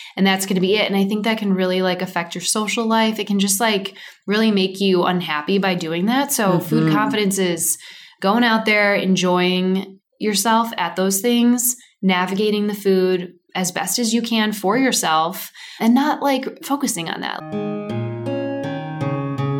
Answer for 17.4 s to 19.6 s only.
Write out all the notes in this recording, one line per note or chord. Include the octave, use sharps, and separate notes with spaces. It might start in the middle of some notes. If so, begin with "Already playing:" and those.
Already playing: D#3 D#5
G#3
A#2
C#4
D#3
C#3
C#3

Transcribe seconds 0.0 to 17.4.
and that's going to be it and i think that can really like affect your social life it can just like really make you unhappy by doing that so mm-hmm. food confidence is going out there enjoying yourself at those things, navigating the food as best as you can for yourself and not like focusing on that.